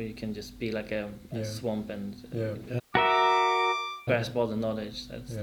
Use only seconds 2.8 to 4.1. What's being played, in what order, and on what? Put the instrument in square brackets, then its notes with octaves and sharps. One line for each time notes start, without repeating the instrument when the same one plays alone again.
[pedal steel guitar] F#4 A#4 E5 [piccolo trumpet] D6